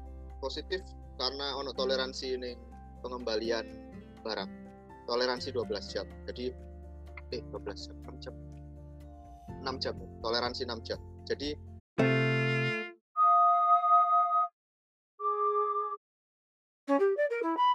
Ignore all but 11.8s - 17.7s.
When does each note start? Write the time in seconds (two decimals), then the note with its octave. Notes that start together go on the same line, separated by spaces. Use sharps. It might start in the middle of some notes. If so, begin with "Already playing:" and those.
11.99 C3 A3 F4
13.16 F5 D#6
15.19 G#4 D6
16.87 C#4
16.99 G4
17.17 D5
17.30 A#4
17.42 E4
17.57 B5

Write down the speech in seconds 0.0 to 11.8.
positif karena ono toleransi ning pengembalian barang. Toleransi 12 jam. Jadi eh 12 jam 6 jam. 6 jam toleransi 6 jam. Jadi